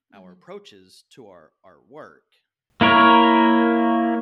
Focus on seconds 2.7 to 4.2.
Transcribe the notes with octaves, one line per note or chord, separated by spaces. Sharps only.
A#3 E4 A#4 C#5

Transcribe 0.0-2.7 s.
mm-hmm. our approaches to our our work